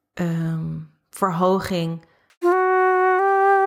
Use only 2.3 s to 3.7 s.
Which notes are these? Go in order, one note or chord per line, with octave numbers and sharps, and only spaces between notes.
F4
F#4
G4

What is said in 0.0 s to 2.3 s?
um, verhoging